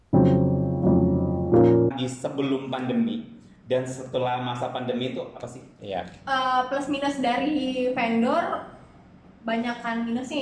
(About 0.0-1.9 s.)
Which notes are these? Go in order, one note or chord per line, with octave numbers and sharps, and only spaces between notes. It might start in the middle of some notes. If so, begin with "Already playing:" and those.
F2 C#3 F#3 C4
F2 C#3 F#3 C4
A#2 F3 A#3 C#4